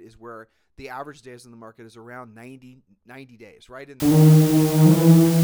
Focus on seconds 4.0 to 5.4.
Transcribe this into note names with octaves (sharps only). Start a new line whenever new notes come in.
D3
D#3
D#3
F3
E3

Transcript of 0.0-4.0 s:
is where the average days in the market is around 90, 90 days, right in